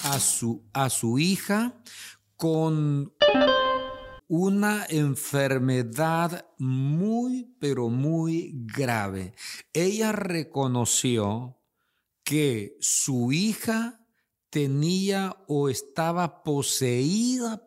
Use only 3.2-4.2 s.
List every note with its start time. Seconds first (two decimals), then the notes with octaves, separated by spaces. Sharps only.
3.22 D5
3.28 G#4
3.35 C4
3.41 D5
3.47 C5